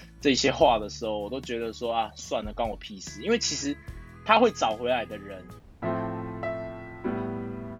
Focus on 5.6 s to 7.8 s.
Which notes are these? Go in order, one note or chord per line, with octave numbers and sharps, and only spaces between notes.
A2 F3 A3 C4 E5
E5
A2 G3 B3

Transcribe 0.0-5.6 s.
这些话的时候，我都觉得说啊，算了，关我屁事。因为其实他会找回来的人